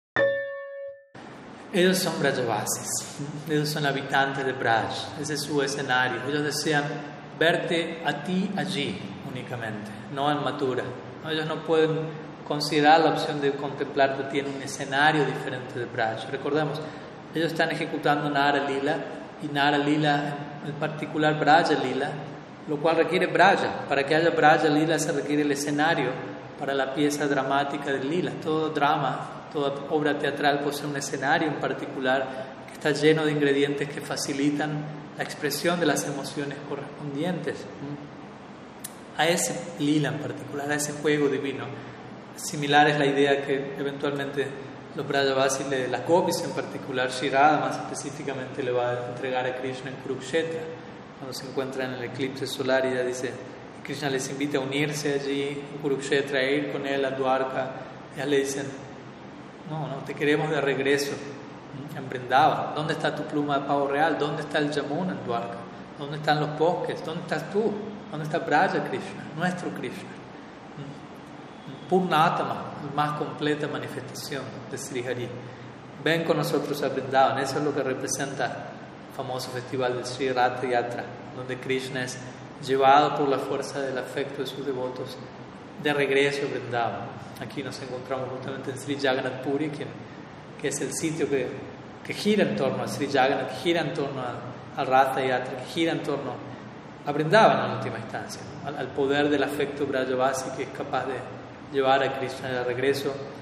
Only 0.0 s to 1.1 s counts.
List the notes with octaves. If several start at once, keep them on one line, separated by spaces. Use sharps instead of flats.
C#5 A6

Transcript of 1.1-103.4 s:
ellos son Brajavasis, ellos son habitantes de Braj, ese es su escenario. Ellos desean verte a ti allí únicamente, no en Matura. Ellos no pueden considerar la opción de contemplarte a ti en un escenario diferente de Braj. Recordemos, ellos están ejecutando Nara Lila y Nara Lila, en particular Braja Lila, lo cual requiere Braja. Para que haya Braja Lila se requiere el escenario para la pieza dramática de Lila. Todo drama, toda obra teatral posee un escenario en particular que está lleno de ingredientes que facilitan la expresión de las emociones correspondientes. A ese lila en particular, a ese juego divino. Similar es la idea que eventualmente los Brajavasis, las gopis en particular, Shirada más específicamente le va a entregar a Krishna en Kurukshetra, cuando se encuentra en el eclipse solar y ya dice, Krishna les invita a unirse allí Kurukshetra, a ir con él a Dwarka, ya le dicen, no, no, te queremos de regreso en Vrindavan, ¿dónde está tu pluma de pavo real? ¿Dónde está el Yamuna en Dwarka? ¿Dónde están los bosques? ¿Dónde estás tú? ¿Dónde está Braja Krishna, nuestro Krishna? Purnatama, la más completa manifestación de Sri Hari. ven con nosotros a Brindavan. Eso es lo que representa el famoso festival del Sri Ratha Yatra, donde Krishna es llevado por la fuerza del afecto de sus devotos de regreso a Vrindavan. Aquí nos encontramos justamente en Sri Jagannath Puri, que, es el sitio que, que, gira en torno a Sri Jagannath, que gira en torno al Ratha Yatra, que gira en torno a Vrindavan en última instancia, al, poder del afecto Brajavasi que es capaz de llevar a Krishna de regreso